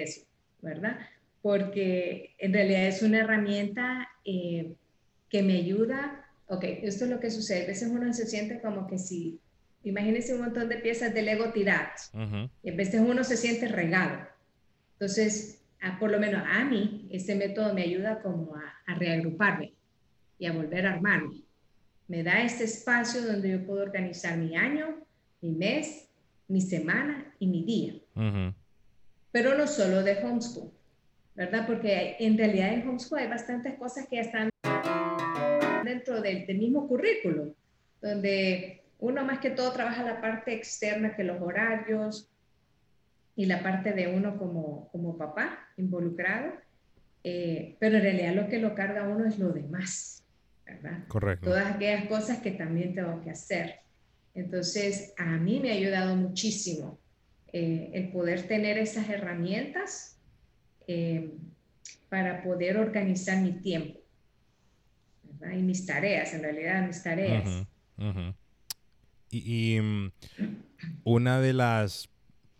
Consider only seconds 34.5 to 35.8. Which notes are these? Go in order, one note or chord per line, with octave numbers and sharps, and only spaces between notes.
E3 F#3 G#3 C4
E3 F3 E4
E3
D3 B3
F3 G#3 B3 D#4 E4 F#4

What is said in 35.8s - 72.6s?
dentro del, del mismo currículo donde uno más que todo trabaja la parte externa que los horarios y la parte de uno como, como papá involucrado, eh, pero en realidad lo que lo carga uno es lo demás, ¿verdad? Correcto. Todas aquellas cosas que también tengo que hacer. Entonces, a mí me ha ayudado muchísimo eh, el poder tener esas herramientas eh, para poder organizar mi tiempo ¿verdad? y mis tareas, en realidad mis tareas. Y, mm, una de las